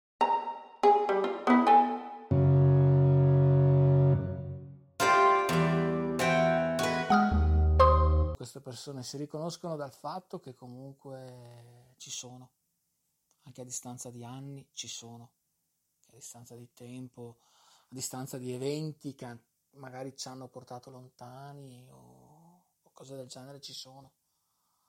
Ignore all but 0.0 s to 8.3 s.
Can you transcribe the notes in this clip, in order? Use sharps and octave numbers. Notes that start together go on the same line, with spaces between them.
A#5
G#4
G3
F4
B3 E4
A4 G#5
F#2 C#3
A#3 E4 F4 G4 C5 D5
E2 G3 D5
E3 F#4 C5 G5
G#3 F#4 B4
G#3 F#5 D#6 F6
D#2
C5 C6 D#6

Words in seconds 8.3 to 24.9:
queste persone? Si riconoscono dal fatto che comunque ci sono, anche a distanza di anni ci sono, a distanza di tempo a distanza di eventi che magari ci hanno portato lontani o, o cose del genere ci sono.